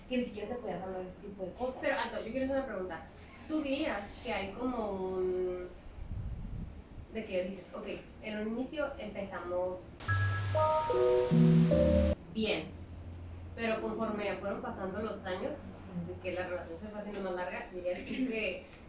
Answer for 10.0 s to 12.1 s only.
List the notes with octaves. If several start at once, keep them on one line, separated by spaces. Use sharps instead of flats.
G2 E6 G#6
D#5 A#5 D#6
F#4 B4
E3 A#3
D#2 G3 D#4 C5 D5